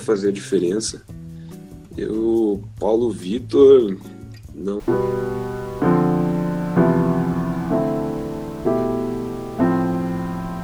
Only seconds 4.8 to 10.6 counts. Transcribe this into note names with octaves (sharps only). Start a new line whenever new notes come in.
B2 G3 B3
D3 F3 C4
E2 C3 F3 B3 E4
D3 A3 C4 E4
B2 A3 E4 G4
A2 F3 C4